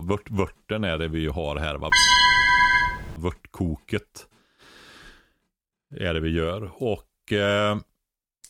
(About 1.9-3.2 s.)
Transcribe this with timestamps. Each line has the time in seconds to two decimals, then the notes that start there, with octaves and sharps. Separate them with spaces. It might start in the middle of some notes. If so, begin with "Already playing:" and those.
1.92 B5 G6 G#6 C7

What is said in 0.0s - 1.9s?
Vört, vörten är det vi har här, va?